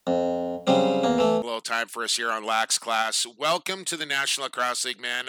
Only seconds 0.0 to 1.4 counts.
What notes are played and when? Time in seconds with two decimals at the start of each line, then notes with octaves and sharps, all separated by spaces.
0.07 F2
0.67 C#3 F#3 G3 C4
1.03 E2 A#3
1.18 E3 A3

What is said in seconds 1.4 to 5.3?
little time for us here on Lax Class. Welcome to the National Lacrosse League, man.